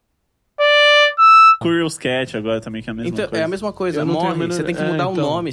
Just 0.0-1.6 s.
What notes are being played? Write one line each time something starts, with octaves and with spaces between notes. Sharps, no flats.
D5
E6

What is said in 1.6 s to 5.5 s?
Curious Cat agora também, que é a mesma Então, coisa. é a mesma coisa, Eu morre, menor- você tem que é, mudar o então, nome,